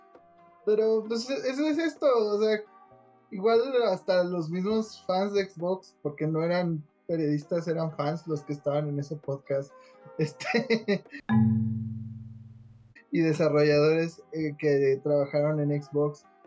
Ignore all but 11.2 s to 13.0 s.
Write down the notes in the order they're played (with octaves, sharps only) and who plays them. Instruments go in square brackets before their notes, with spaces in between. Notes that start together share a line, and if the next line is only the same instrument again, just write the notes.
[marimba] G#2 B2 A3